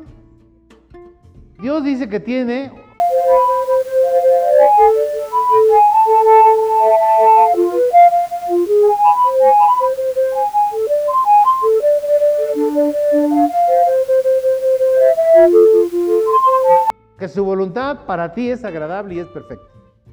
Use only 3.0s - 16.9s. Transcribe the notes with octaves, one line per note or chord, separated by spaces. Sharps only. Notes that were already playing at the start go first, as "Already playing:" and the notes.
Already playing: F5
C5
B5
C5
C5
C5
F5
C5
D5
G#5
A4
D5
A4
B5
A4
G#5
A5
A4
A5
A4
A5
E5
A5
A4
F5
F4
B4
F5
F5
F5
F4
G#4
G#5
B5
C5
G#5
B5
C5
C5
C5
G#5
G#5
A4
D5
C6
G#5
C6
A4
D5
D5
D5
A4
D4
D5
D5
D4
F5
F5
C5
C5
C5
C5
C5
C5
C5
E5
E5
F4
A4
F4
F4
A4
C6
C5
A5